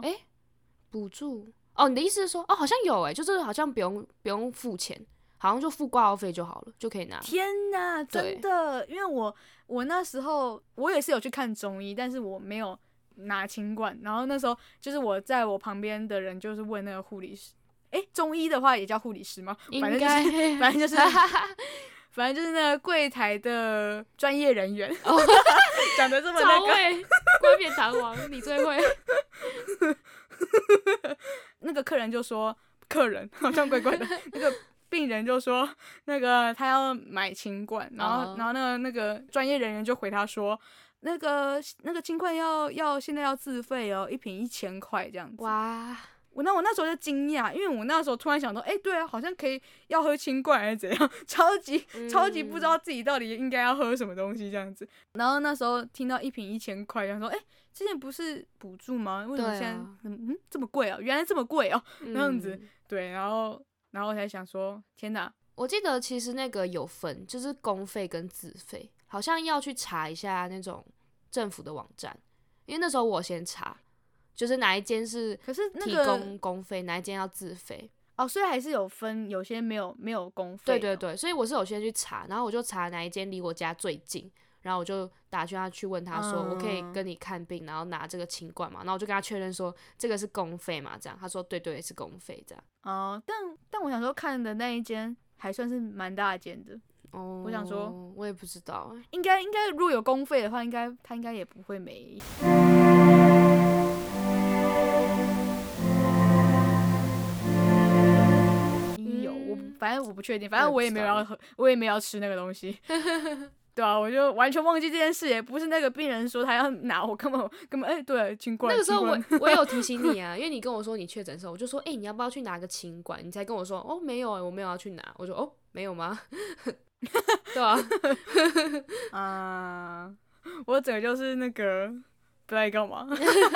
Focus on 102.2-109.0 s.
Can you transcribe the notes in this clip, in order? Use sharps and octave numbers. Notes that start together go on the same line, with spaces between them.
D3 F3 B3 D4 F4
G3 B3 D4
A2 F3 C4
A2 F3 A3 D4 F4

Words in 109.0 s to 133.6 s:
有，嗯、我反正我不确定，反正我也没有要喝，我也没有要吃那个东西，对啊，我就完全忘记这件事，也不是那个病人说他要拿，我根本根本哎，对，清管。那个时候我我有提醒你啊， 因为你跟我说你确诊的时候，我就说哎、欸，你要不要去拿个清管？你才跟我说哦，没有哎，我没有要去拿，我说哦，没有吗？对啊，啊，我整个就是那个。不知道干嘛，